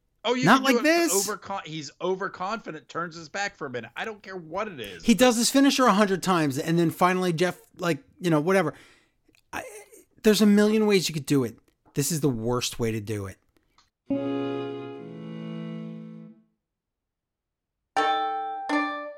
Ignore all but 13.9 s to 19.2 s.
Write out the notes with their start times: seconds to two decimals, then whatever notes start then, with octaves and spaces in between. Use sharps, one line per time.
14.10 B2 C#4 F4 G#4
14.97 E3 A3
17.97 D#3 A4 G5
18.69 D4 D5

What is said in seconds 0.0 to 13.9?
Oh, you Not like this. Overcon- he's overconfident, turns his back for a minute. I don't care what it is. He does his finisher a hundred times, and then finally Jeff, like you know, whatever. I, there's a million ways you could do it. This is the worst way to do it.